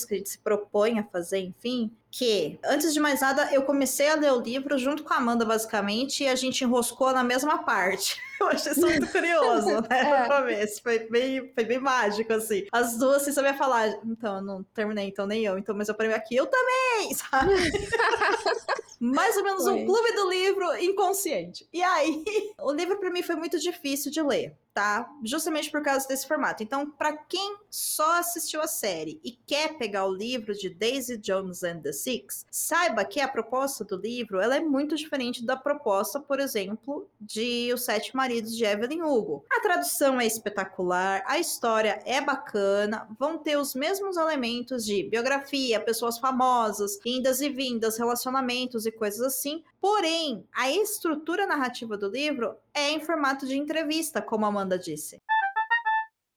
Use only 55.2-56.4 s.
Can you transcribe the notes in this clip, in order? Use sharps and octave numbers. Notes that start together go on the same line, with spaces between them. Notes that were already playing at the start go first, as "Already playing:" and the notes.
A5
G5
A5
A#5
A5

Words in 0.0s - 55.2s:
que a gente se propõe a fazer, enfim, que, antes de mais nada, eu comecei a ler o livro junto com a Amanda, basicamente, e a gente enroscou na mesma parte. Eu achei isso muito curioso, né? É. No começo. Foi bem, foi bem mágico, assim. As duas sem saber falar. Então, eu não terminei, então nem eu. Então, mas eu parei aqui, eu também, sabe? Mais ou menos Foi. um clube do livro inconsciente. E aí, o livro pra mim foi muito difícil de ler, tá? Justamente por causa desse formato. Então, pra quem só assistiu a série e quer pegar o livro de Daisy Jones and the Six, saiba que a proposta do livro ela é muito diferente da proposta, por exemplo, de Os Sete Maridos de Evelyn Hugo. A tradução é espetacular, a história é bacana, vão ter os mesmos elementos de biografia, pessoas famosas, indas e vindas, relacionamentos e coisas assim. Porém, a estrutura narrativa do livro é em formato de entrevista, como a Amanda disse.